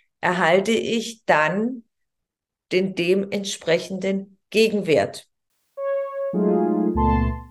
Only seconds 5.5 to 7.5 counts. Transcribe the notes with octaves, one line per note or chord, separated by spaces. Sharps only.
C#5
F#3 G#3 A3 D#4 F4 G#4
C#2 A#2 A3 B3 A5 C6